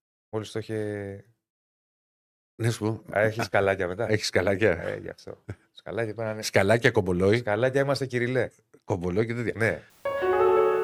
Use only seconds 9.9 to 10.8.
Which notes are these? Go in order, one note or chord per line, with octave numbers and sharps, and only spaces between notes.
C#5
F#4
G#4
A4
C#5